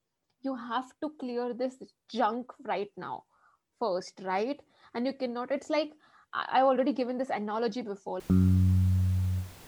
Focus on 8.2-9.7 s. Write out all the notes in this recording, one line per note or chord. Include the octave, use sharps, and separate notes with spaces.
F#2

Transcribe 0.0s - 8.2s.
You have to clear this junk right now, first, right? And you cannot, it's like I've already given this analogy before.